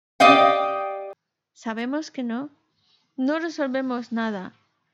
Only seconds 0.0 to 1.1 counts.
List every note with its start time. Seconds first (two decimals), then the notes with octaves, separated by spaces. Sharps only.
0.20 G4 D5 D#5 F5 G5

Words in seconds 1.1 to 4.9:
Sabemos que no. No resolvemos nada.